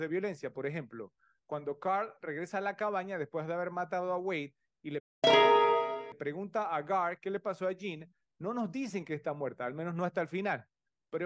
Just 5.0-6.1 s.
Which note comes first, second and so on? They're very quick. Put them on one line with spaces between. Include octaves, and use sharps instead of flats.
E5 A#4 A#5 G#4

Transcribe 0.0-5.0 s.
de violencia. Por ejemplo, cuando Carl regresa a la cabaña después de haber matado a Wade y le